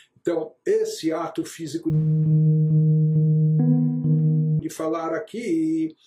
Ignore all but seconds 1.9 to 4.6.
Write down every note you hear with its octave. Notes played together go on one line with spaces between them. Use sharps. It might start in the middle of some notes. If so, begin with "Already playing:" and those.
Already playing: D#3
D#3
D#3
D#3
B3
D#3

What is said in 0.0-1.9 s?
então esse ato físico